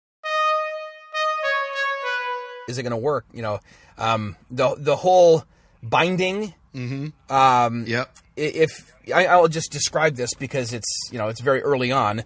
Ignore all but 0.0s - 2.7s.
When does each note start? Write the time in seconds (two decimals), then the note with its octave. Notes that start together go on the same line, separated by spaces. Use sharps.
0.24 D#5
1.14 D#5
1.44 C#5
1.74 C#5
2.04 B4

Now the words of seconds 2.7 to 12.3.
Is it going to work?" You know, um, the the whole binding. Um, yep. If I, I'll just describe this because it's you know it's very early on.